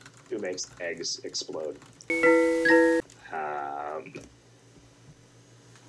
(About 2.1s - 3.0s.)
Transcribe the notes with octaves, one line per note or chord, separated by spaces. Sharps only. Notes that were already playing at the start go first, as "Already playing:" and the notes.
Already playing: E4 B4 C#7
E4 B4 B6
G#6
E4 B4 A#6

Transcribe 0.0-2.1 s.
who makes eggs explode.